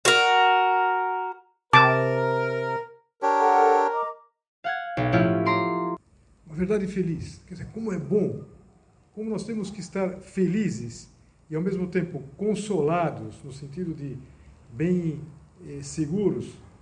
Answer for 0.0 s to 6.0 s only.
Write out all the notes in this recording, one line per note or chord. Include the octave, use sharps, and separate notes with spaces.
F#4 A#4
C3 A#4 A5 D6
D4 G4 A#4 C#5
A4 F#5
D#5 A#5 D6
F5 F#5 G#6
B1
A2 F3 C#4 E4 F4 G4
A#5 C6 D6